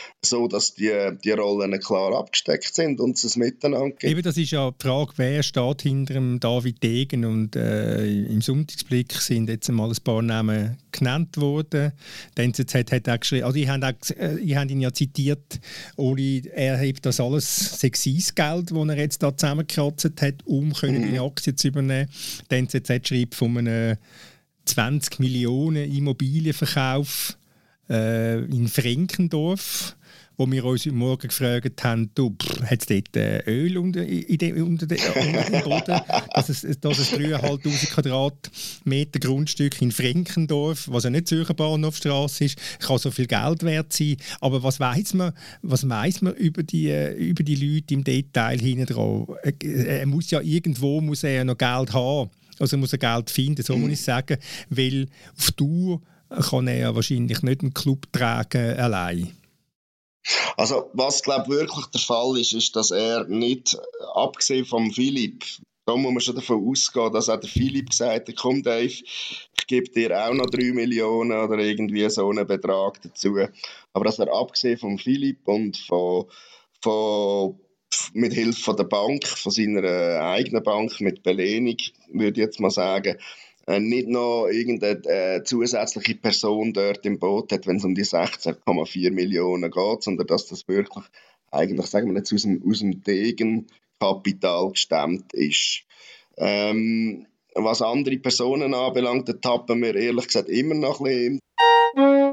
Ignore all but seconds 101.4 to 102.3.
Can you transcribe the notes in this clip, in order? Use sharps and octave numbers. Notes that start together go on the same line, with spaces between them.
A#4 G5 A#5
C#4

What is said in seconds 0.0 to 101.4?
so dass die, die Rollen klar abgesteckt sind und es ein Miteinander gibt. Eben, das ist ja die Frage, wer steht hinter dem David Degen und äh, im Sonntagsblick sind jetzt mal ein paar Namen genannt worden. Die NZZ hat auch geschrieben, also ich habe, auch, äh, ich habe ihn ja zitiert, Oli, er hebt das alles Sexisgeld, das er jetzt da zusammengekratzt hat, um können mhm. die Aktien zu übernehmen. Die NZZ schreibt von einem 20 Millionen Immobilienverkauf äh, in Frenkendorf wo wir uns morgen gefragt haben, du, hat es dort äh, Öl unter, in unter, unter dem Boden, dass es, dass es 3'500 Quadratmeter Grundstück in Frenkendorf, was ja nicht Zürcher Bahnhofstrasse ist, kann so viel Geld wert sein. Aber was weiß man, was weiss man über, die, äh, über die Leute im Detail hinten dran? Er muss ja irgendwo muss er noch Geld haben. Also muss er Geld finden, so muss ich sagen, weil auf Tour kann er wahrscheinlich nicht einen Club tragen allein. Also, was glaube wirklich der Fall ist, ist, dass er nicht, abgesehen vom Philipp, da muss man schon davon ausgehen, dass auch der Philipp gesagt hat, komm Dave, ich gebe dir auch noch 3 Millionen oder irgendwie so einen Betrag dazu. Aber dass er abgesehen vom Philipp und von, von mit Hilfe der Bank, von seiner eigenen Bank, mit Belehnung, würde ich jetzt mal sagen, äh, nicht noch irgendeine äh, zusätzliche Person dort im Boot hat, wenn es um die 16,4 Millionen geht, sondern dass das wirklich eigentlich, sagen wir jetzt, aus dem, aus dem Degenkapital gestemmt ist. Ähm, was andere Personen anbelangt, da tappen wir ehrlich gesagt immer noch ein bisschen im